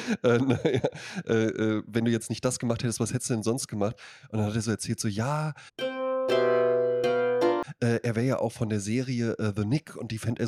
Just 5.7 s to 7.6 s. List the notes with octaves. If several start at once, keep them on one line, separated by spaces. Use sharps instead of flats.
C4 G5
B2 G4 E5 C6
B3 F#4 F5 G5
D4 F4 A#4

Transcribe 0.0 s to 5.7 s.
Äh, naja, äh, äh, wenn du jetzt nicht das gemacht hättest, was hättest du denn sonst gemacht? Und dann hat er so erzählt, so ja,